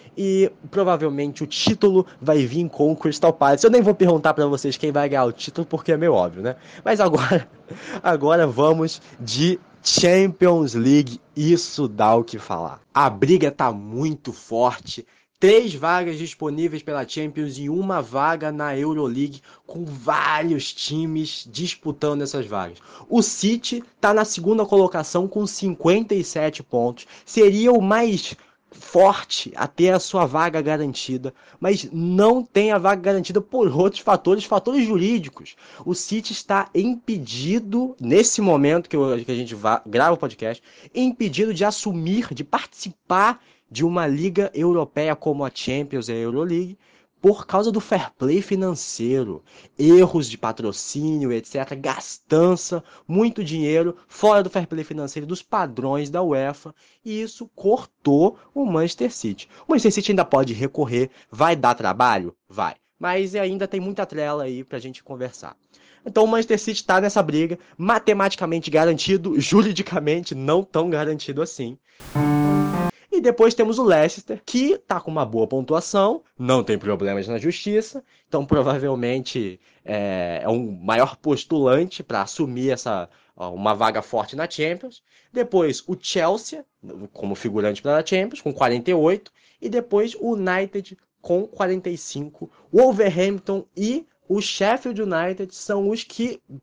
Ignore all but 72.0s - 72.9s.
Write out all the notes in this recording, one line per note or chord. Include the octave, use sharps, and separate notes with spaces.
D3
G3
F3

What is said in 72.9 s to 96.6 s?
E depois temos o Leicester, que tá com uma boa pontuação, não tem problemas na justiça, então provavelmente é, é um maior postulante para assumir essa uma vaga forte na Champions. Depois o Chelsea, como figurante para a Champions, com 48. E depois o United com 45. Wolverhampton e o Sheffield United são os que